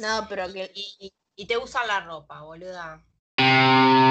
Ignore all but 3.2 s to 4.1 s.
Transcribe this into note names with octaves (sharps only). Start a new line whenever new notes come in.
C3